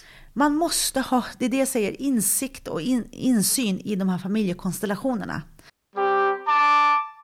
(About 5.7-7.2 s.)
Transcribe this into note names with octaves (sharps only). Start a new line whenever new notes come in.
G3 C4 G4
A5 D6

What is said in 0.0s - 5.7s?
man måste ha, det är det jag säger, insikt och in, insyn i de här familjekonstellationerna.